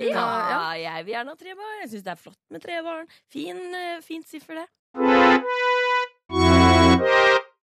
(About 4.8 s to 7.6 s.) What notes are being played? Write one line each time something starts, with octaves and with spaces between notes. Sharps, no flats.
C4 F4 G#4 A4 B4
B4
F2 E4 F#4 C#6
G4 A#4 C5 D#5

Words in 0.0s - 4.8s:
Ja, jeg vil gjerne ha tre barn. Jeg syns det er flott med tre barn. Fin, eh, fint siffer, det.